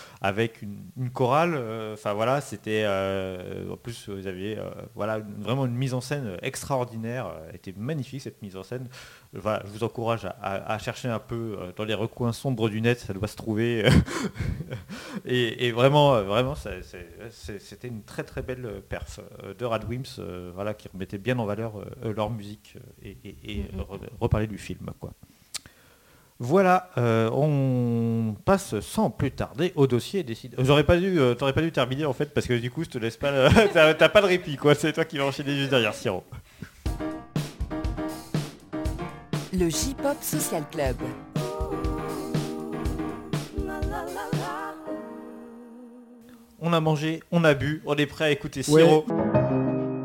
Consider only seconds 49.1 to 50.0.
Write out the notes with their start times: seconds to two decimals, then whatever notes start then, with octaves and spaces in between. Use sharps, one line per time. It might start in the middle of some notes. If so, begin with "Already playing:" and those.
Already playing: E3 G#3
49.18 A1
49.34 C2 D#5
49.50 C3
49.66 D#3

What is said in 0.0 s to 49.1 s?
avec une, une chorale. euh, Enfin voilà, c'était euh, en plus vous aviez voilà une- vraiment une mise en scène extraordinaire. Elle était magnifique cette mise en scène. Voilà, je vous encourage à, à- à chercher un peu euh, dans les recoins sombres du net, ça doit se trouver. et, et vraiment, euh, vraiment, c'était une très très belle perf euh, de Radwimps, voilà, qui remettait bien en valeur leur musique et, et- re- reparler du film, quoi. Voilà, euh, on passe sans plus tarder au dossier décide. J'aurais pas dû, euh, t'aurais pas dû terminer en fait parce que du coup je te laisse pas, t'as pas de répit quoi. C'est toi qui vas enchaîner juste derrière Siro. Le J-Pop Social Club. On a mangé, on a bu, on est prêt à écouter Ouais, Siro.